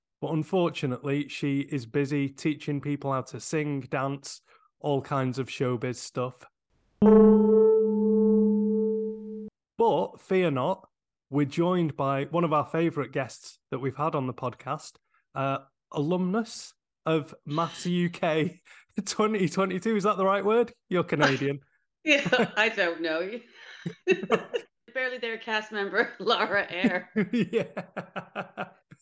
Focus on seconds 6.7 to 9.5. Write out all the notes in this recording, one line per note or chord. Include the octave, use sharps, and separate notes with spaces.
G#3 A4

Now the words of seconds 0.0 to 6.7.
but unfortunately, she is busy teaching people how to sing, dance, all kinds of showbiz stuff.